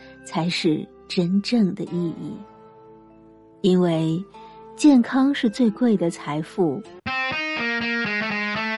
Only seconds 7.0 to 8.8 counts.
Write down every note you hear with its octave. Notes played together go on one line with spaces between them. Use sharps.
C4
D#4
A#3
A#3
G#3
A3
G#3
A3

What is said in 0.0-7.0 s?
才是真正的意义。因为。健康是最贵的财富，